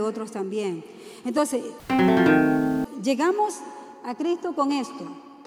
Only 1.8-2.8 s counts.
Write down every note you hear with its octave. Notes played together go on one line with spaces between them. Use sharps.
C4
F#3
A3
F3
D#3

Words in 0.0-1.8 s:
otros también. Entonces,